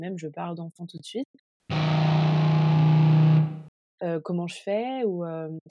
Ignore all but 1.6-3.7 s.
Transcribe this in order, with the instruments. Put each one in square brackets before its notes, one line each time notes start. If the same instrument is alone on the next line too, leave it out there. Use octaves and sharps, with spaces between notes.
[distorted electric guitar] D#3 F#3